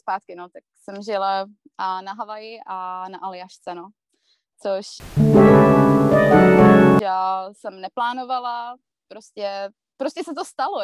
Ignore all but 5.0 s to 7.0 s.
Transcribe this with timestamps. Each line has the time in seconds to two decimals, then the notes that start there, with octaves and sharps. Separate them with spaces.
5.17 D3 A3
5.33 G#3 C#4 G4 A4 C#5 E5
5.47 C#3 C#4 A4 B4
6.12 D5 D#5
6.31 F#3 D#4 A4 F#5
6.58 C#3 G#3 F#4 A4 C#5